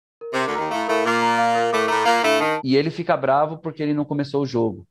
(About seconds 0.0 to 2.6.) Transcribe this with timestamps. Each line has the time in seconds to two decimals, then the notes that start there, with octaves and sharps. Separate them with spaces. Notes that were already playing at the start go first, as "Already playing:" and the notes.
0.21 A#4
0.33 C3 D6
0.46 D2 D3
0.55 D#2 D#3 A#5
0.71 A2 A3 F5
0.88 A2 A3 A#4
1.05 A#2 A#3 D6
1.22 A#5
1.38 F5
1.55 A#4
1.72 A2 A3 D6
1.89 A2 A3 A#5
2.06 A#2 A#3 F5
2.22 A2 A3 D4
2.40 D#3 A5